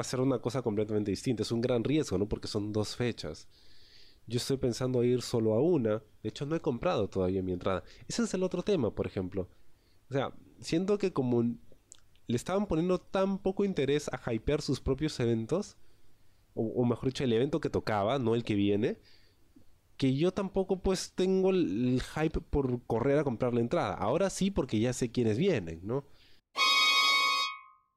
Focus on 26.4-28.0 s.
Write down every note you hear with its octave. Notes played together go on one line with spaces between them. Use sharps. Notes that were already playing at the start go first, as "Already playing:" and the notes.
C6 C#6 D#6